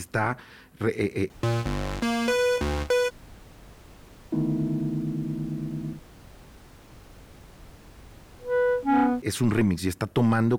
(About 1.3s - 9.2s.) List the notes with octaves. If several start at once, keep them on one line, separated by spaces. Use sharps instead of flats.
A#2
G1
A#3
B4
D2
B4
D3 D#3 A3 B3 D#4 E4
B4
B3 C#4